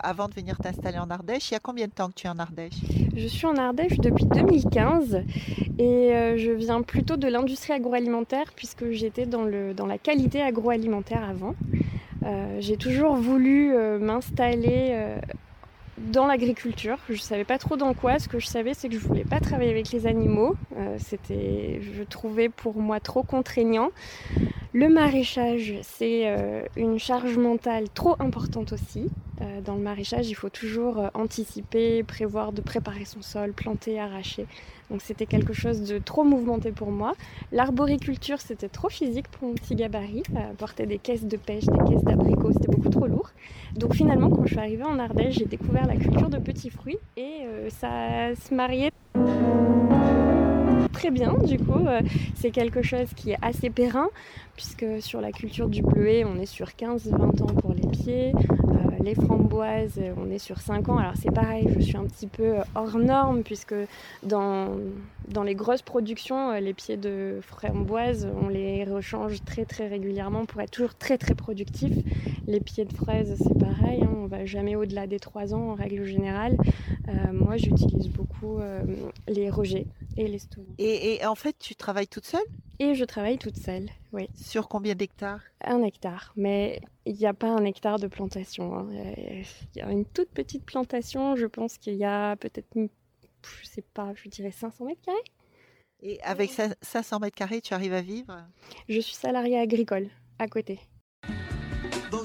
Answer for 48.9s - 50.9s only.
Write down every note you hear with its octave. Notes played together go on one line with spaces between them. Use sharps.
G2 D#3 B3
A#3
B3
D#2 D#3 C#4
E4
B2 G4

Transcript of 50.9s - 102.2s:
très bien. Du coup, c'est quelque chose qui est assez périn puisque sur la culture du bleuet, on est sur 15-20 ans pour les pieds. Euh, les framboises, euh, on est sur 5 ans. Alors c'est pareil, je suis un petit peu euh, hors norme puisque dans, les grosses productions, les pieds de framboises, on les rechange très très régulièrement pour être toujours très très productif. Les pieds de fraises, c'est pareil, hein, on va jamais au-delà des 3 ans en règle générale. Moi, j'utilise beaucoup les rejets et les stones. et, et en fait, tu travailles toute seule? Et je travaille toute seule, oui. Sur combien d'hectares? Un hectare, mais il n'y a pas un hectare de plantation. hein. Euh, Il y a une toute petite plantation, je pense qu'il y a peut-être, je sais pas, je dirais 500 mètres carrés. Et avec ça- 500 mètres carrés, tu arrives à vivre? Je suis salariée agricole à côté. Though